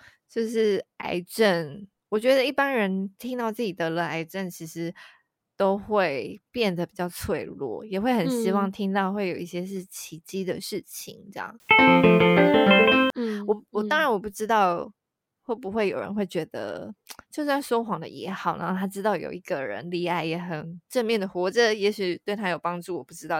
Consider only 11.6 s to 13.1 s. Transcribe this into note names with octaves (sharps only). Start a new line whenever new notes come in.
A4
C4
F3
F3 A3
F3 A4
D4 G4
A3 C4
G3
C5
A3
C4 C5